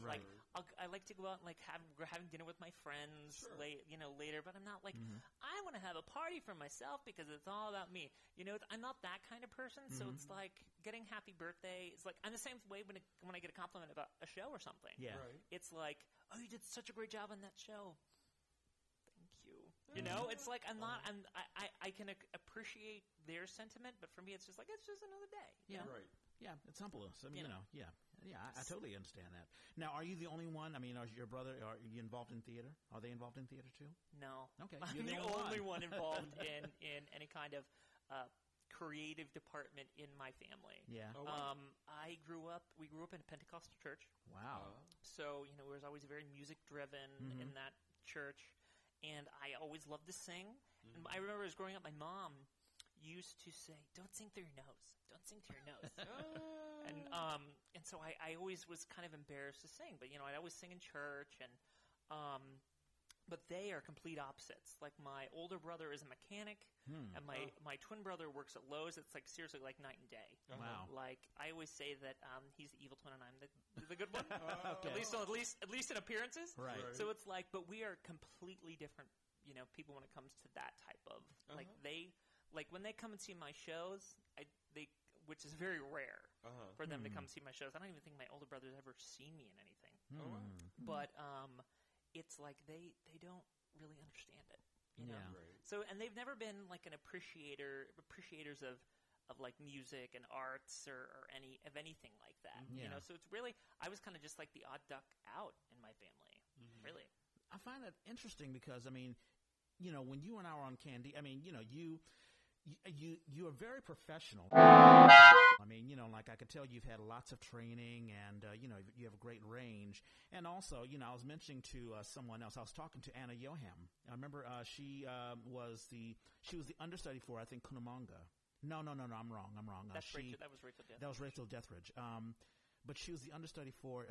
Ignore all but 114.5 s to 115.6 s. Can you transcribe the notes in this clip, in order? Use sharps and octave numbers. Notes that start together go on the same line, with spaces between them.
A#2 D3 E3 A3 B3 C4
F5 G#5 B5 D#6 F6 G6
B4 C6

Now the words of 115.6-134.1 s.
I mean, you know, like I could tell you've had lots of training, and uh, you know you have a great range. And also, you know, I was mentioning to uh, someone else. I was talking to Anna Yoham. I remember uh, she um, was the she was the understudy for I think Kunamanga. No, no, no, no. I'm wrong. I'm wrong. Uh, That's she, Rachel, that was Rachel Death. That was Rachel Deathridge. Um, but she was the understudy for.